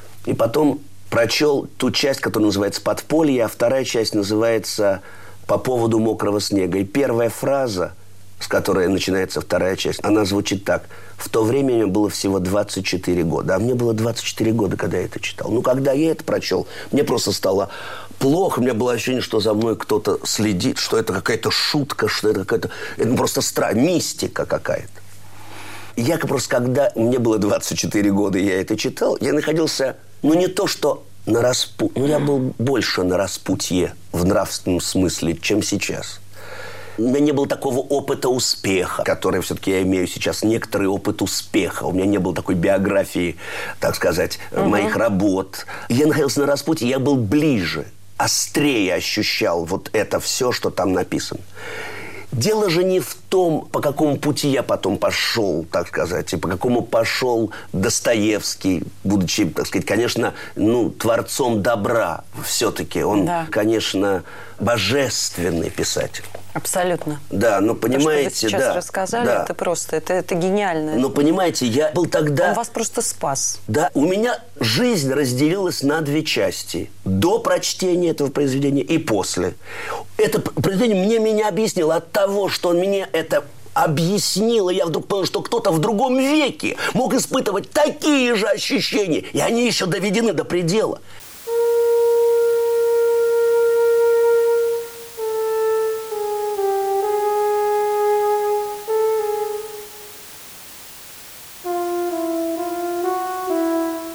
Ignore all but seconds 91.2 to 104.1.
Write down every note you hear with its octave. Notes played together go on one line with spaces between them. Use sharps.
A#4
A4
G#4
G4
G#4
A4
G#4
F4
E4
F4
F#4
E4